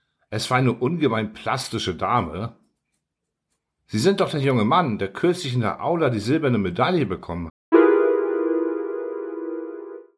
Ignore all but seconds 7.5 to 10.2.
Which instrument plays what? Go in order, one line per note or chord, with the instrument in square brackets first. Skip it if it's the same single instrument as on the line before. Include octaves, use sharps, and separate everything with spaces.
[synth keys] E4 F4 G4 G#4 A#4 B4